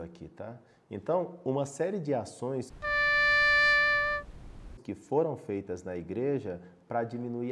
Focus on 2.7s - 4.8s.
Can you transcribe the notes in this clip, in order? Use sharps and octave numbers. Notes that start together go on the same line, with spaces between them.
D5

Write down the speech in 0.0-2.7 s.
aqui, tá? Então, uma série de ações